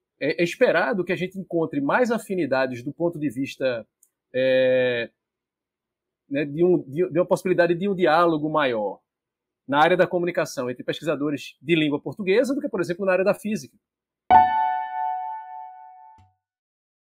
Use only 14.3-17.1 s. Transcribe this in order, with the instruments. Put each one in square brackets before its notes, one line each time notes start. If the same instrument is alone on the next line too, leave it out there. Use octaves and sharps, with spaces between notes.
[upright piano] F#5 A5